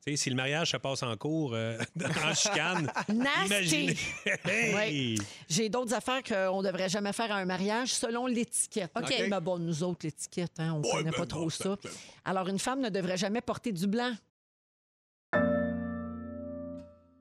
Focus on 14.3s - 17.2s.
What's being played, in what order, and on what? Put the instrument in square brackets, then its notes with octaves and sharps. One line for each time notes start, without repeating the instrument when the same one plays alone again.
[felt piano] F2 A#3 D5 E6 A6